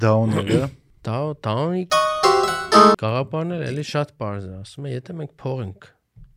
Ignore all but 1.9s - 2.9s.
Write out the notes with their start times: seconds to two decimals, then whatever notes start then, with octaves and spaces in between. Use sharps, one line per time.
1.92 D#5 F#5 C#6 D#6
2.23 F#4 G4 C5 E5 F5
2.43 E5 F#5
2.72 G#3 A3 D#4 E4 A4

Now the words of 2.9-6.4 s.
գաղափարն էլ էլի շատ པարզ է, ասում է, եթե մենք փող ենք